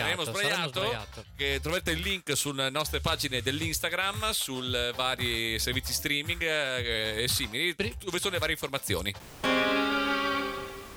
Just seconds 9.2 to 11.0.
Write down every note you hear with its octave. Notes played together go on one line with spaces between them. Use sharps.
G#3 C4 C#4 G4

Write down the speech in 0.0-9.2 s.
Saremo sbraiato, sbraiato. che trovate il link sulle nostre pagine dell'Instagram, sul vari servizi streaming eh, e simili, dove sono le varie informazioni.